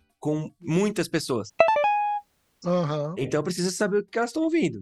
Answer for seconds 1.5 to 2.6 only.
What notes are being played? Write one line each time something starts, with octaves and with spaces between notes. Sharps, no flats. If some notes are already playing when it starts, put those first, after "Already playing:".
E5
A5
D5
G#5